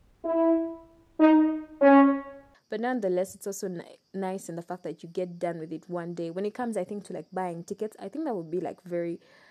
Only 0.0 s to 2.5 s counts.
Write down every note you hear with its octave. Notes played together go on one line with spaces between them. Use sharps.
E4
D#4
C#4